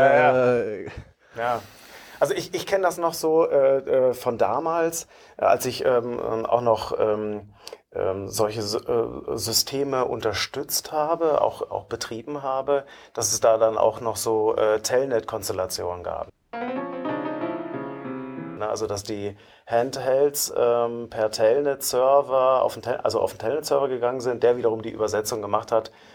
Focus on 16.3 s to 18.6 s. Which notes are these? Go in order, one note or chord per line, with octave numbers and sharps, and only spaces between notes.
A#3
B3
C4
F3 C#4
C4
D#4
C#3 D4
D#4
F3 E4
C#3
C3
E3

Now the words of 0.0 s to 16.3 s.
Ja, äh, ja. Also ich, ich kenne das noch so äh, äh von damals, als ich ähm, auch noch ähm, ähm, solche äh, Systeme unterstützt habe, auch, auch betrieben habe, dass es da dann auch noch so äh, Telnet-Konstellationen gab.